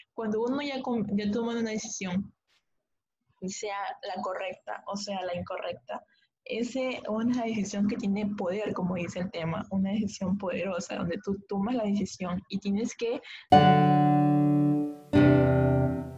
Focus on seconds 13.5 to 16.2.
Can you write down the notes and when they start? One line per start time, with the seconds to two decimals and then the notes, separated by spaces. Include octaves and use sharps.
13.52 D3 F#3 D5 F#5
15.13 E2 C3 D4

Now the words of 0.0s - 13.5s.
Cuando uno ya, ya toma una decisión, sea la correcta o sea la incorrecta. Es una decisión que tiene poder, como dice el tema, una decisión poderosa, donde tú tomas la decisión y tienes que